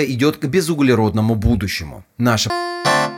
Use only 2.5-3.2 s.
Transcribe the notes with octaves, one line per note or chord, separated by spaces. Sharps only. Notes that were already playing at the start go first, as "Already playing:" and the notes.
Already playing: F4
D3 A3 C4